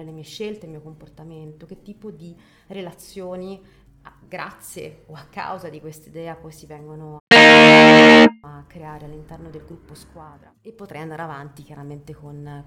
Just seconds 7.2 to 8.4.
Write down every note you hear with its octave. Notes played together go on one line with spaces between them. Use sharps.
A#3 D#4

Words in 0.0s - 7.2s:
le mie scelte, il mio comportamento, che tipo di relazioni grazie o a causa di quest'idea poi si vengono